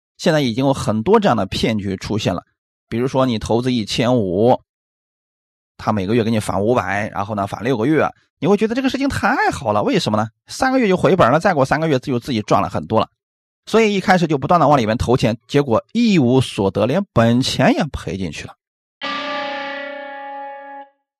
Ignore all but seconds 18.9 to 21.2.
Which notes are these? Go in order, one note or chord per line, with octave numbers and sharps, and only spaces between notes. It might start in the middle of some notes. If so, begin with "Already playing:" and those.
C#4 D5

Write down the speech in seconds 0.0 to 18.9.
现在已经有很多这样的骗局出现了，比如说你投资一千五，他每个月给你返五百，然后呢返六个月，你会觉得这个事情太好了，为什么呢？三个月就回本了，再过三个月就自己赚了很多了。所以一开始就不断的往里面投钱，结果一无所得，连本钱也赔进去了。